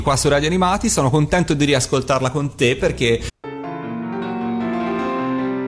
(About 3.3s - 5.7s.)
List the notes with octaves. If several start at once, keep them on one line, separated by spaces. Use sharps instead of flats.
C#3 A4
E3 F4
A#2
F#3
G4
A#2 F#4
A#2
F3 E4
F4
F3
G4
C4
C3
G3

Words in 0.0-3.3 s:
qua su Radio Animati. Sono contento di riascoltarla con te perché